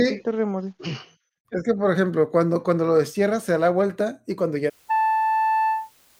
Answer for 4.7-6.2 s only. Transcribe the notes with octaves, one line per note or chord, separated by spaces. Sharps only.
A5